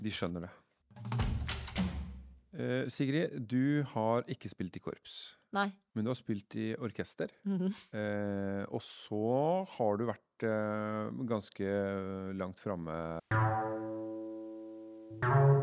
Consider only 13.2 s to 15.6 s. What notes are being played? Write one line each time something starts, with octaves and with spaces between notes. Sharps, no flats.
A2
B2
C#3